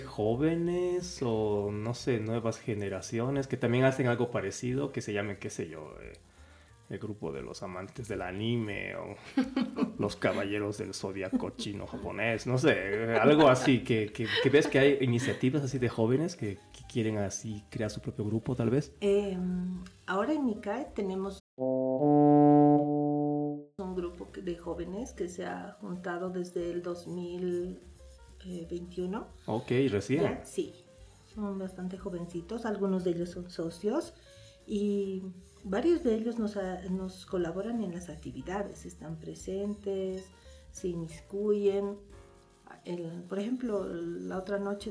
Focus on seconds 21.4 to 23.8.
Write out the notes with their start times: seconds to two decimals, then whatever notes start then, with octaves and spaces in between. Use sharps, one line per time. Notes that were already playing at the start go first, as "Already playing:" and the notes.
21.60 C3
21.99 D3
22.78 D3